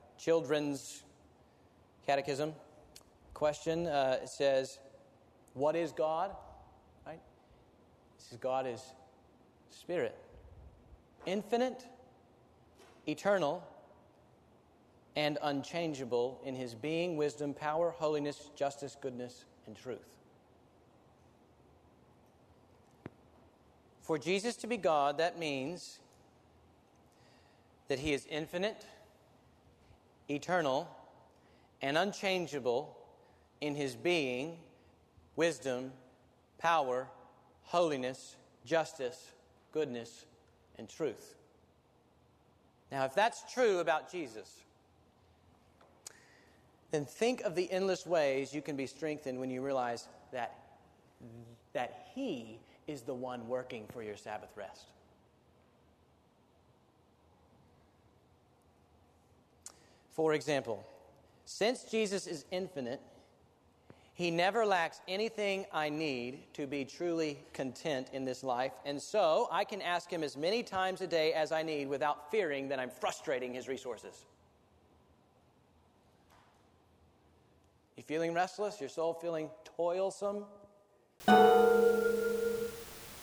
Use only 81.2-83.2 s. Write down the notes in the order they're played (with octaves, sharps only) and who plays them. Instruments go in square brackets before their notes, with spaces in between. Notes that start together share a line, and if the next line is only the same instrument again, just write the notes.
[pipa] B2 E3 F#5 [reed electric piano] G#3 A4 [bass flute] A#4